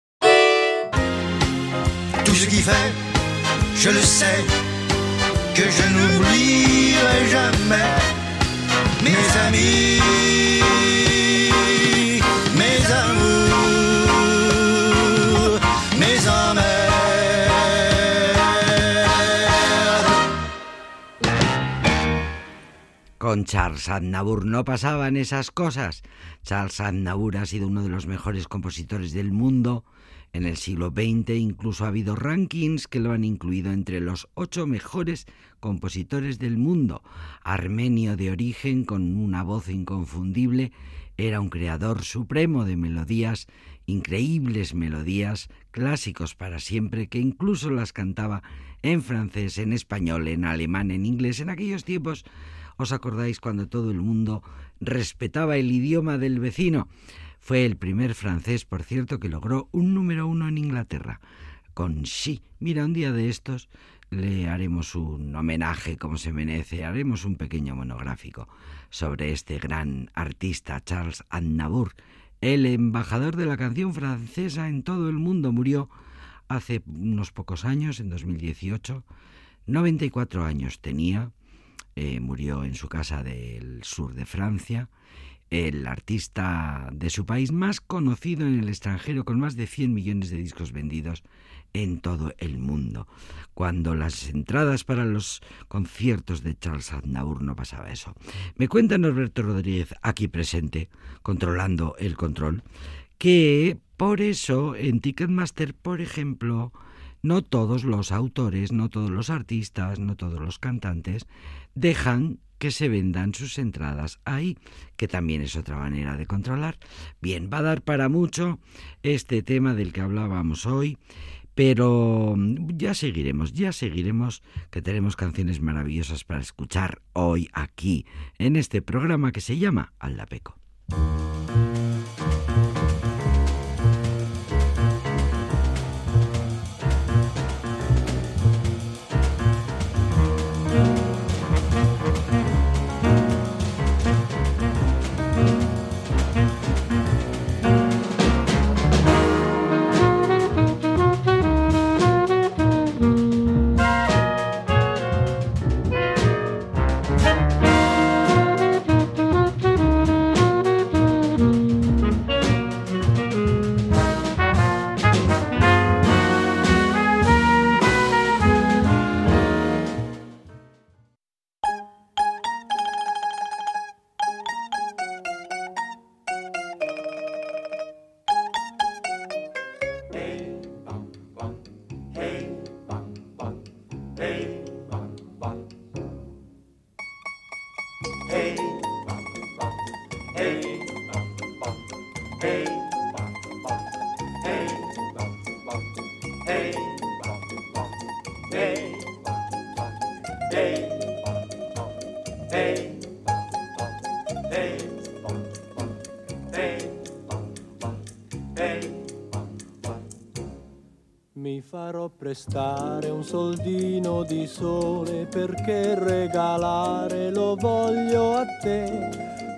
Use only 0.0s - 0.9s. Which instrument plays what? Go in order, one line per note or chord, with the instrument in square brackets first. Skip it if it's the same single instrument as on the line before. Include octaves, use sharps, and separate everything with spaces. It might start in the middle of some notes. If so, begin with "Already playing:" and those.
[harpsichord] E4 F#4 A4 [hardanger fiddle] D5 E5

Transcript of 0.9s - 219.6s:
Tout ce qui fait, je le sais, que je n'oublierai jamais mes amis, Con Charles Aznavour no pasaban esas cosas. Charles Aznavour ha sido uno de los mejores compositores del mundo. En el siglo XX incluso ha habido rankings que lo han incluido entre los ocho mejores compositores del mundo. Armenio de origen, con una voz inconfundible, era un creador supremo de melodías, increíbles melodías, clásicos para siempre, que incluso las cantaba en francés, en español, en alemán, en inglés. En aquellos tiempos ¿Os acordáis cuando todo el mundo respetaba el idioma del vecino? Fue el primer francés, por cierto, que logró un número uno en Inglaterra, con Sí. Mira, un día de estos le haremos un homenaje como se merece, haremos un pequeño monográfico sobre este gran artista, Charles Aznavour, el embajador de la canción francesa en todo el mundo. Murió hace unos pocos años, en 2018, 94 años tenía, eh, murió en su casa del sur de Francia, el artista de su país más conocido en el extranjero, con más de 100 millones de discos vendidos en todo el mundo. Cuando las entradas para los conciertos de Charles Aznavour no pasaba eso. Me cuenta Norberto Rodríguez, aquí presente, controlando el control, que por eso en Ticketmaster, por ejemplo, no todos los autores, no todos los artistas, no todos los cantantes dejan que se vendan sus entradas ahí, que también es otra manera de controlar. Bien, va a dar para mucho este tema del que hablábamos hoy, pero ya seguiremos, ya seguiremos, que tenemos canciones maravillosas para escuchar hoy aquí, en este programa que se llama Aldapeco. Farò prestare un soldino di sole perché regalare lo voglio a te.